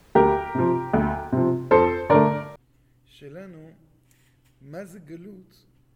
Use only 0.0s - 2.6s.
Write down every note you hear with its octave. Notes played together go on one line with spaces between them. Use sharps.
D2 G4 A#4
C3 F3
D2
C3 F3
F2 A4 C5
D3 A3 A#4 D5